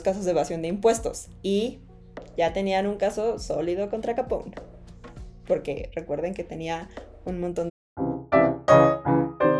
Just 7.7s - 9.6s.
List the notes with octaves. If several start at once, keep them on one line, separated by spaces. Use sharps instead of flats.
C#2 C3 E3
C#2 C3 E3 D5 E5
C#2 C#3 E3 C#5 D#5
C#2 C#3 E3
C3 D#3 C5 D5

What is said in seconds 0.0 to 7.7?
casos de evasión de impuestos y ya tenían un caso sólido contra Capone. Porque recuerden que tenía un montón